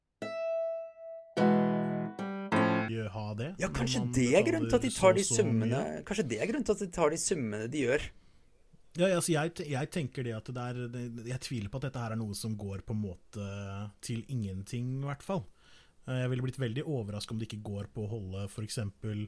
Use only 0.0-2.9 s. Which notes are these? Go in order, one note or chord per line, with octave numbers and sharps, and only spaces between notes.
E5
B2 E3 G#3 F#4 B4
G3
A2 F3 C#4